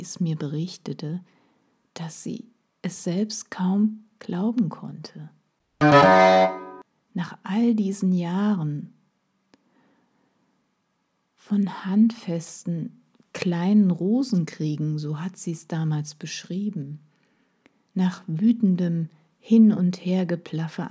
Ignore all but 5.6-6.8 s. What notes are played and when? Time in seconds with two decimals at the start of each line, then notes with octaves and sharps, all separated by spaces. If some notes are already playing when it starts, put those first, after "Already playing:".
5.81 D3
5.92 C#3
6.02 F#2